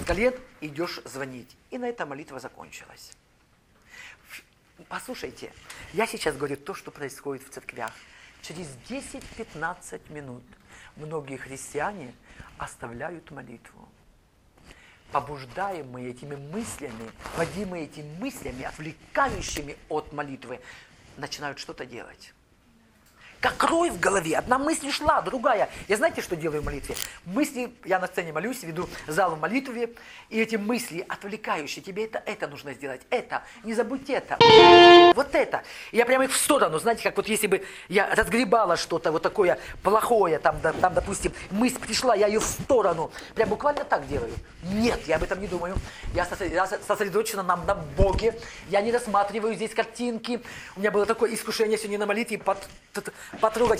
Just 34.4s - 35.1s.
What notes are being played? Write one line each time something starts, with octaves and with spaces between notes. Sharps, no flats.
A#4
A4
F4